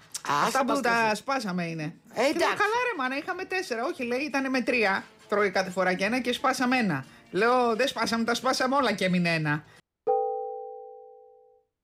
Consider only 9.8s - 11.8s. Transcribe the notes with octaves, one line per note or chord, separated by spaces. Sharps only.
A4 B4 G5